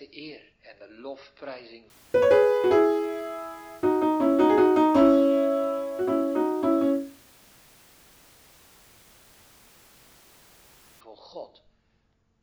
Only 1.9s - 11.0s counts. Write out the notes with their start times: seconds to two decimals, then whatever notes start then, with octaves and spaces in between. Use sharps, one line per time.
2.14 B4
2.22 C#5
2.31 G#4 B4
2.64 F#4
2.71 E4 G#4
3.83 D#4 F#4
4.01 D#4
4.20 C#4 E4
4.39 D#4 F#4
4.49 G#4
4.57 D#4 F#4
4.76 D#4
4.94 C#4 E4
5.99 F#4
6.07 C#4 E4
6.35 D#4 F#4
6.63 C#4 E4
6.81 C#4